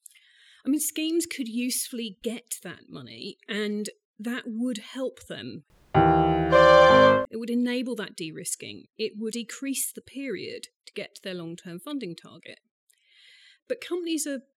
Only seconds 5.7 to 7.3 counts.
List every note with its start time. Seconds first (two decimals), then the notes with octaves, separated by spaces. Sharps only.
5.94 D#2 E3
6.52 C5 D5
6.89 G#1